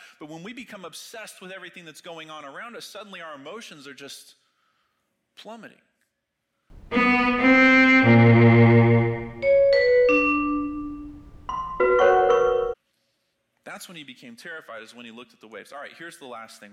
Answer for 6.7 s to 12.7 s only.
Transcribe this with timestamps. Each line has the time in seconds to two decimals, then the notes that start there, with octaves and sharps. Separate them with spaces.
6.90 B3
7.39 C4
8.03 A#2
9.42 C#5
9.73 B4
10.09 D4
11.49 C6
11.80 F#4 B4
11.99 A#4 C5 C#5 F#5 C#6
12.29 A#4 B4 C#6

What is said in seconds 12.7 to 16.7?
That's when he became terrified, is when he looked at the waves. All right, here's the last thing.